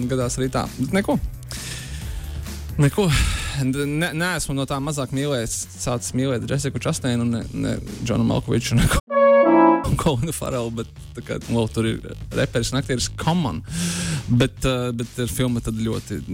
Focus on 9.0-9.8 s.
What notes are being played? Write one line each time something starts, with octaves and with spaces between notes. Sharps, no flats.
A#3 C#5
F3 A#3 C#4 D4 E4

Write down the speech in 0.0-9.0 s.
gadās arī tā. Bet neko. Neko. Ne, nē, esmu no tā mazāk mīlējis. Sācis mīlēt Jessiku Chasteinu, ne, ne Džonu Malkoviču, ne